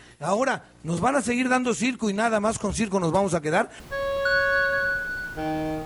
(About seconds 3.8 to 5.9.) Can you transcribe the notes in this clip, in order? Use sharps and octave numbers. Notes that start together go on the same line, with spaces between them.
C#5
F#6
D#3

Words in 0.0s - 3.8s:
Ahora nos van a seguir dando circo y nada más con circo nos vamos a quedar.